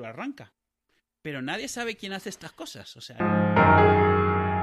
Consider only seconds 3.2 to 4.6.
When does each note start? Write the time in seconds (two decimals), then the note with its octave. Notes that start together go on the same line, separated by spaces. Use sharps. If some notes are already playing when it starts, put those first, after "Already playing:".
Already playing: G#2 F3
3.56 F#2 D#3 A#4
3.78 G#4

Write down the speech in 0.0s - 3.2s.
lo arranca pero nadie sabe quién hace estas cosas. O sea,